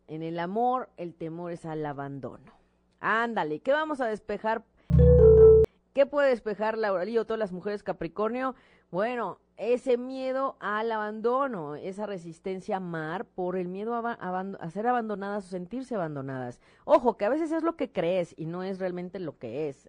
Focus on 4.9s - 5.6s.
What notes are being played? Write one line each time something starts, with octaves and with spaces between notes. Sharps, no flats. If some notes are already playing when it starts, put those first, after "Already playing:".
Already playing: D2 C3 E3
B4
A4
A4